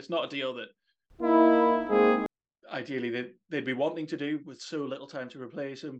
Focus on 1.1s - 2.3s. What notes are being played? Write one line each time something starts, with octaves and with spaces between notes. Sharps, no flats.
A#3 D#4 E4
G#3 A#3 C4 D#4 G#4